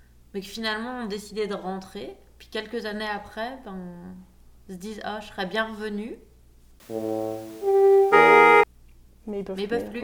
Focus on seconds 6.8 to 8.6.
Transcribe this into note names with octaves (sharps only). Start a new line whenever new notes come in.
A2
G4
E2 G#4 A#4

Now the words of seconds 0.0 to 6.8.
mais qui finalement ont décidé de rentrer. Puis quelques années après, ben, se disent Ah, je serais bien revenu.